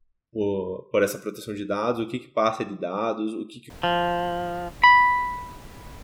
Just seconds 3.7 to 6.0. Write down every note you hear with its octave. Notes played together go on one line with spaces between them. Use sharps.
F3
B5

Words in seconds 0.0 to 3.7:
por, por, essa proteção de dados, o que, que passa de dados, o que, que